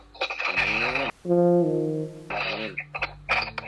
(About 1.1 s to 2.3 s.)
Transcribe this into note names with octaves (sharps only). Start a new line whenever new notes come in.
F3
D#3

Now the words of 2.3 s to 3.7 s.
Amin.